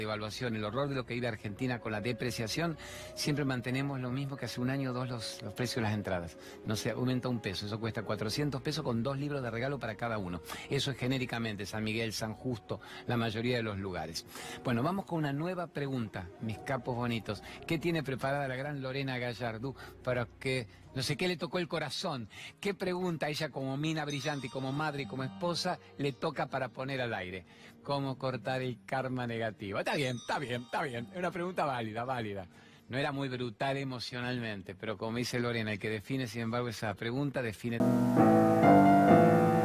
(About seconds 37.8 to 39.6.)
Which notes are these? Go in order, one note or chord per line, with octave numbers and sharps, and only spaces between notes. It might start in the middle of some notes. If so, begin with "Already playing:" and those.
Already playing: C2 B2
A1 A2 E3
G1 G2 D3 F5
F5
A#1 A2 E3 F5